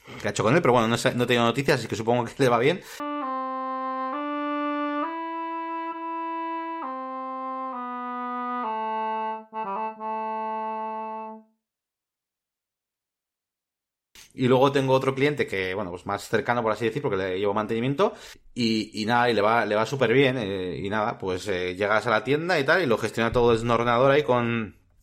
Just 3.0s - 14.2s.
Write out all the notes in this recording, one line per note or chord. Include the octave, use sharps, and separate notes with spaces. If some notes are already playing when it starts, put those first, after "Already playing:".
Already playing: D4
C4
D4
E4
E4
C4
B3
A3
A3
G3
A3
A3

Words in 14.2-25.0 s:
Y luego tengo otro cliente que, bueno, pues más cercano por así decir, porque le llevo mantenimiento y, y nada, y le va, le va súper bien. Eh, y nada, pues eh, llegas a la tienda y tal y lo gestiona todo desde un ordenador ahí con,